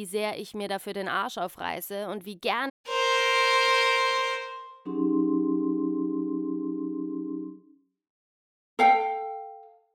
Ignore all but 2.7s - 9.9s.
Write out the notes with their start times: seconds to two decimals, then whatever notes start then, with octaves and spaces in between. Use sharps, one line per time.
2.89 A#4 C5
4.85 F#3 C#4 D#4 G4 G#4 C6
8.79 A4 F5 G5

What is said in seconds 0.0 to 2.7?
sehr ich mir dafür den Arsch aufreiße und wie gern